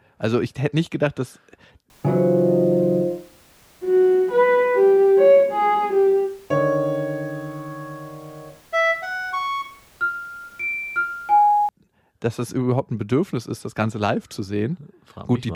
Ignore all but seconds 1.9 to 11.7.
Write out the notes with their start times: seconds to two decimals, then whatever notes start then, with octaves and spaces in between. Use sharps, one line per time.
2.05 C#3 E3 F#3 D#4 F4 C5
3.84 F#4
4.32 B4
4.75 G4
5.18 C#5
5.51 G#4
5.93 G4
6.50 D3 D#3 C#5
8.73 E5
9.03 F#5
9.33 C#6
10.01 F6
10.59 D7
10.96 F6
11.29 G#5